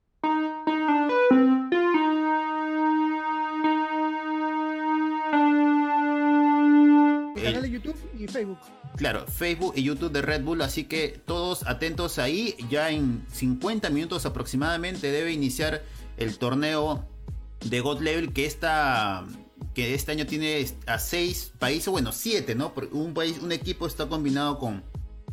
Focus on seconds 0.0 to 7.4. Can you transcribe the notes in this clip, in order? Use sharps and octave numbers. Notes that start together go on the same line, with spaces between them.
D#4
D#4
D4
B4
C4
F4
D#4
D#4
D4